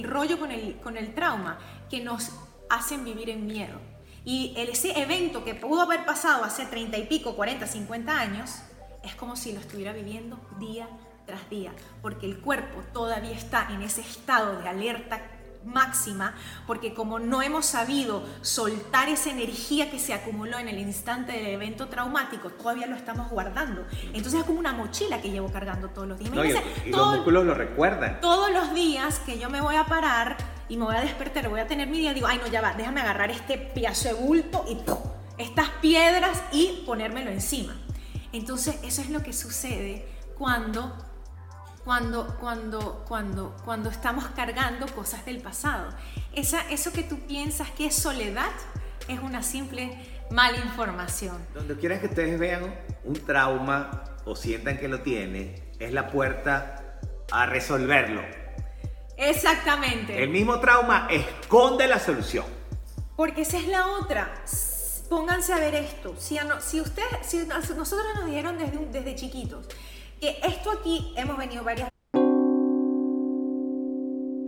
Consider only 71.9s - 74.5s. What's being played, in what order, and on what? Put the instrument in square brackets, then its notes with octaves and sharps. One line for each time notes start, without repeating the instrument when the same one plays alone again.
[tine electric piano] C4 D4 F#4 C5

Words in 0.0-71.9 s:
rollo con el, con el trauma? Que nos hacen vivir en miedo y ese evento que pudo haber pasado hace 30 y pico, 40, 50 años, es como si lo estuviera viviendo día tras día, porque el cuerpo todavía está en ese estado de alerta máxima, porque como no hemos sabido soltar esa energía que se acumuló en el instante del evento traumático, todavía lo estamos guardando. Entonces es como una mochila que llevo cargando todos los días. y, los músculos lo recuerdan. Todos los días que yo me voy a parar y me voy a despertar, voy a tener mi día, digo, ay no, ya va, déjame agarrar este piazo de bulto y estas piedras y ponérmelo encima. Entonces eso es lo que sucede cuando cuando, cuando, cuando, cuando estamos cargando cosas del pasado. Esa, eso que tú piensas que es soledad es una simple mala información. Donde quieran que ustedes vean un trauma o sientan que lo tiene, es la puerta a resolverlo. Exactamente. El mismo trauma esconde la solución. Porque esa es la otra. Pónganse a ver esto. Si, si, usted, si nosotros nos dijeron desde, desde chiquitos, que esto aquí hemos venido varias